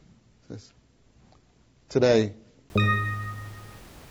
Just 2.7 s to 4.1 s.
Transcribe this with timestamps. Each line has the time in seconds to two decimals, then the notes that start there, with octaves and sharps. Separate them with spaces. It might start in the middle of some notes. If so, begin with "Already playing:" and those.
2.75 G#2 D#6 A#6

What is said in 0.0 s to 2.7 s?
says, Today